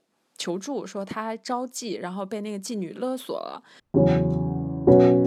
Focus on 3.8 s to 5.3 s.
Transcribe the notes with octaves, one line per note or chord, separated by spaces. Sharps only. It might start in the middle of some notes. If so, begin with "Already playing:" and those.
E2 C#3 F#3 C#4
B2 F#3 C#4 F#4 B4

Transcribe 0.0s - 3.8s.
求助说他招妓，然后被那个妓女勒索了。